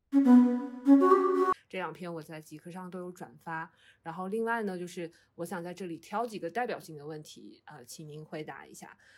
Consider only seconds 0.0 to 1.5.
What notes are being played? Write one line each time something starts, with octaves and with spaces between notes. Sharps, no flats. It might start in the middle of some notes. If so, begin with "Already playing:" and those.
C#4
B3
C#4
F#4
G4
F#4